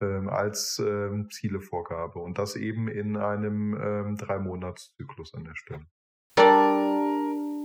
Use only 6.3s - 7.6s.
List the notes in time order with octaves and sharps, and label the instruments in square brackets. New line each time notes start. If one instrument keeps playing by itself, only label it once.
[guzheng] G3 D4 A4 D5 [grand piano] A#4